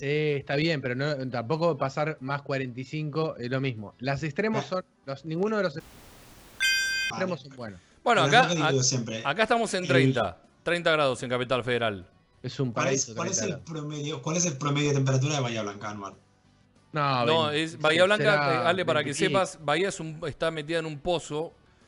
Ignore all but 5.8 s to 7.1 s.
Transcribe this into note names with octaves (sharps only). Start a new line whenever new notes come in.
G6 C7 D#7 G7